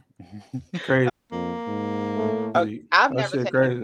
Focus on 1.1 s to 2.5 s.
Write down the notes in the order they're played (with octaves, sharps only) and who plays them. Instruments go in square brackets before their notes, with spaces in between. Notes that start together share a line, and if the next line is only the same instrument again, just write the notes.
[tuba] F2 [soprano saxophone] A#3
[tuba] G#2
[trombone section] A2 A3